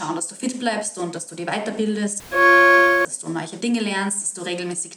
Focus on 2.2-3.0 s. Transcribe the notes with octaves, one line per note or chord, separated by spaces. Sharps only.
F4 C#5